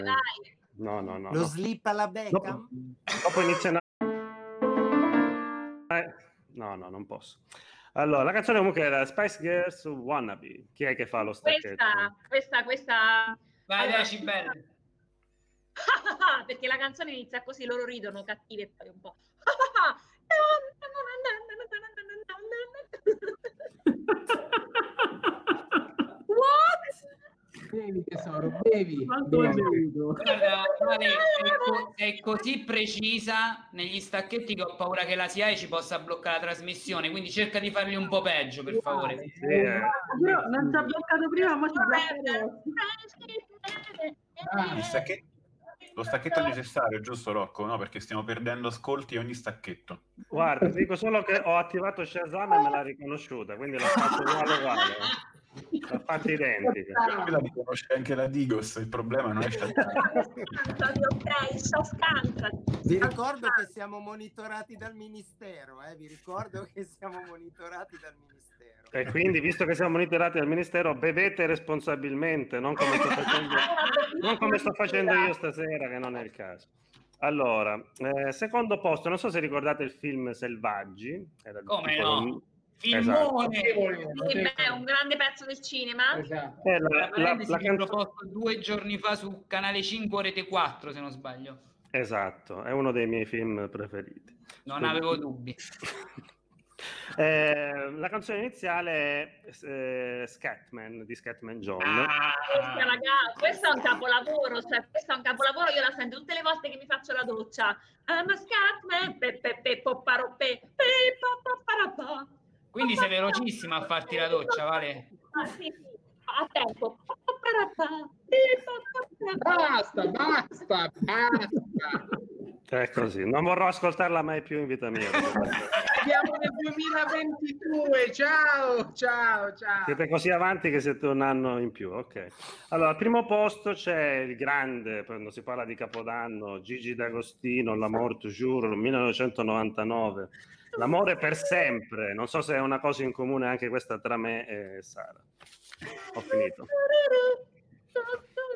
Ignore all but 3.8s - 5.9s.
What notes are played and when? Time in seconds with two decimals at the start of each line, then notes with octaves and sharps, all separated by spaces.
4.01 A3
4.62 A3 C4
4.76 A3 C4
4.92 D4
5.03 E4
5.13 A#3 D4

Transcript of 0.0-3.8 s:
dai. No, no, no. Lo no. slip alla Beckham? Dopo iniziano